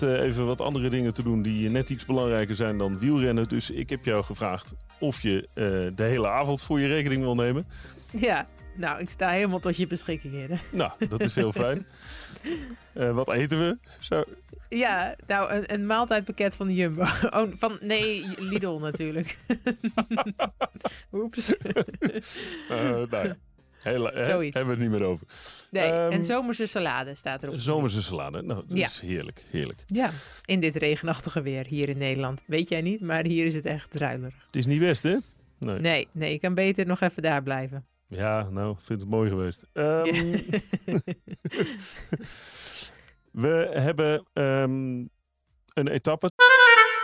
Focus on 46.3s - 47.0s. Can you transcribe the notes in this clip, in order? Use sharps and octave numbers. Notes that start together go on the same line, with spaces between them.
B4
C5
B4
A#4
A4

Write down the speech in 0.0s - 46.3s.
eh, even wat andere dingen te doen die net iets belangrijker zijn dan wielrennen. Dus ik heb jou gevraagd of je eh, de hele avond voor je rekening wil nemen. Ja, nou, ik sta helemaal tot je beschikking, heren. Nou, dat is heel fijn. Eh, wat eten we? Zo. Ja, nou, een, een maaltijdpakket van de Jumbo. Oh, van, nee, Lidl natuurlijk. Oeps. Eh, nou ja. Heel, hè, Zoiets. hebben we het niet meer over. Nee, Ehm, en zomerse salade staat erop. Zomerse salade. Nou, dat Ja. is heerlijk, heerlijk. Ja, in dit regenachtige weer hier in Nederland. Weet jij niet, maar hier is het echt druilerig. Het is niet best, hè? Nee. Nee, nee, ik kan beter nog even daar blijven. Ja, nou, ik vind het mooi geweest. Ehm, we hebben ehm, een etappe